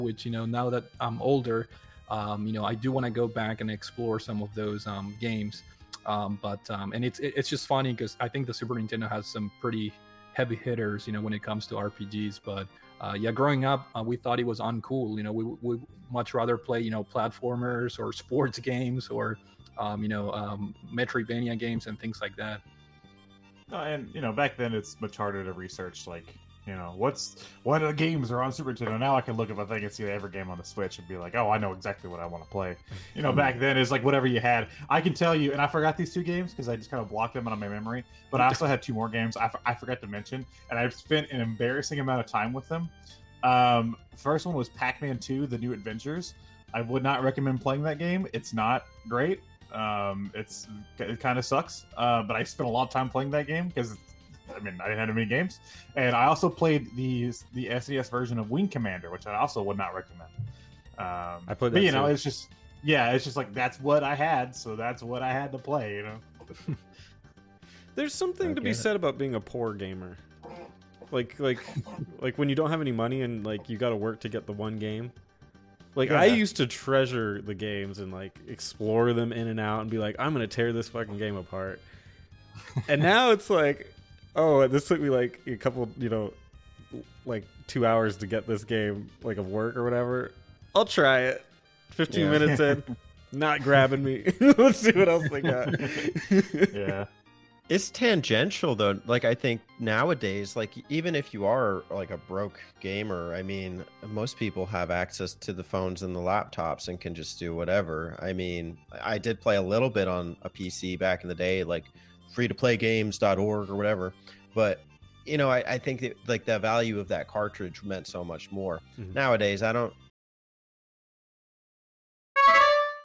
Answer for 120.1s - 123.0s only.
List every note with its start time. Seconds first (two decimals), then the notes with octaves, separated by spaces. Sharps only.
122.36 C#5
122.42 C#6
122.48 E5
122.54 C#5
122.60 D5